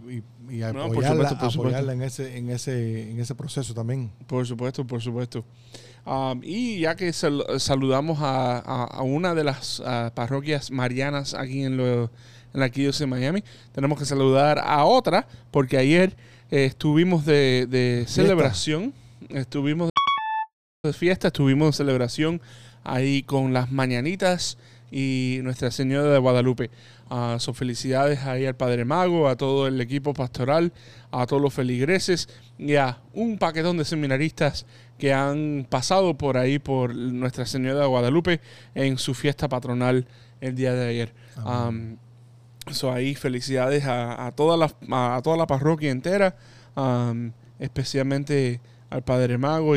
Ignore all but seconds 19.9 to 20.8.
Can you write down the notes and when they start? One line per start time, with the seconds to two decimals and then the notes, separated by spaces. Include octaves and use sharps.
19.97 C#6
20.07 C#6
20.18 A5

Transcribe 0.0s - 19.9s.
y, y No, por apoyarla, supuesto, por apoyarla en ese en ese en ese proceso también. Por supuesto, por supuesto. Um, y ya que sal- saludamos a, a- a una de las ah, parroquias marianas aquí en, lo, en la arquidiócesis de Miami, tenemos que saludar a otra, porque ayer eh, estuvimos de, de celebración, estuvimos